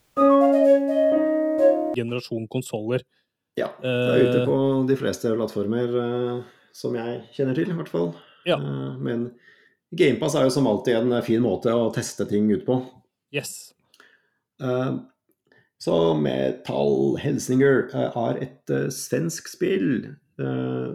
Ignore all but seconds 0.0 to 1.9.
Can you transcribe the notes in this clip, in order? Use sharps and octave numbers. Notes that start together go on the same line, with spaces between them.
C#4 D#6
C#6
F5
D#5
C#5
D#5
D#4
F4 C#5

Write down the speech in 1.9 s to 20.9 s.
generasjon konsoller. Ja, det er ute Eh. på de fleste plattformer uh, som jeg kjenner til, i hvert fall. Ja. Uh, men GamePass er jo som alltid en fin måte å teste ting ut på. Yes. Eh, så Metal Helsinger eh, er et eh, svensk spill eh,